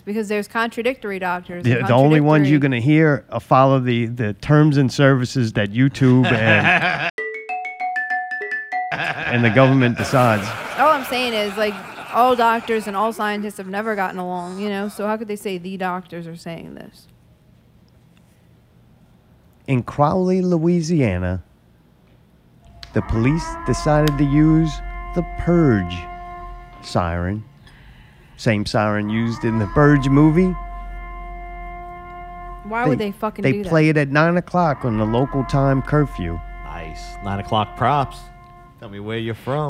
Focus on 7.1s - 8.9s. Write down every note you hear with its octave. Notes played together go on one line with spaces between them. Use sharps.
A4 B6
C#7
F#5 E7
C#7
F#5 C#7
A6
F#5 A6
A6
G#4 B6
A6
F#5 B6